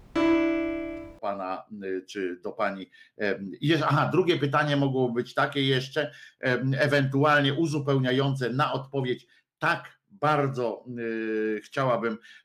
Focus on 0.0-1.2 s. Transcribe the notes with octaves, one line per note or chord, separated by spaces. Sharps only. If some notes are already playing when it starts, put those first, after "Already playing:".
D4 E4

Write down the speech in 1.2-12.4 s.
pana, czy do pani. Aha, drugie pytanie mogło być takie jeszcze, ewentualnie uzupełniające na odpowiedź tak, bardzo y, chciałabym